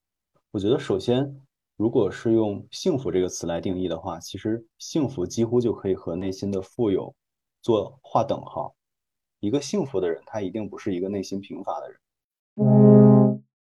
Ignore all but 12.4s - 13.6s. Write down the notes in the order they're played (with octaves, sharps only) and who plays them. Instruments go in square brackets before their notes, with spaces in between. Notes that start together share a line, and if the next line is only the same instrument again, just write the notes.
[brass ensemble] C3 G#3